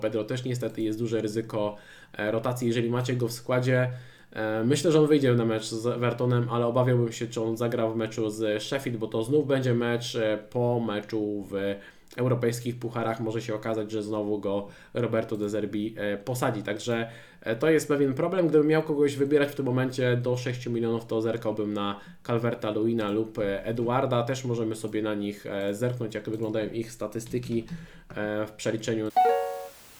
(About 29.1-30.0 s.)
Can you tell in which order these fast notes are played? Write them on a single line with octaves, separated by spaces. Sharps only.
F#5 A5 A#4 C#5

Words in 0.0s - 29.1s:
Pedro też niestety jest duże ryzyko rotacji. Jeżeli macie go w składzie, E, myślę, że on wyjdzie na mecz z Evertonem, ale obawiałbym się, czy on zagra w meczu z Sheffield, bo to znów będzie mecz e, po meczu w europejskich pucharach może się okazać, że znowu go Roberto De Zerbi e, posadzi. Także e, to jest pewien problem. Gdybym miał kogoś wybierać w tym momencie do 6 milionów, to zerkałbym na Calverta Luina lub e, Eduarda. Też możemy sobie na nich zerknąć, jak wyglądają ich statystyki w przeliczeniu